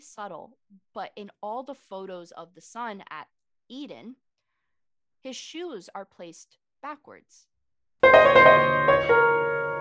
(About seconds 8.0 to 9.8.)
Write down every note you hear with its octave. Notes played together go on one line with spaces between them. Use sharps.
C5
D#5
C#5
C5
D#5
C#5
A#4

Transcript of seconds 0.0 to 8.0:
subtle, but in all the photos of the son at Eden, his shoes are placed backwards.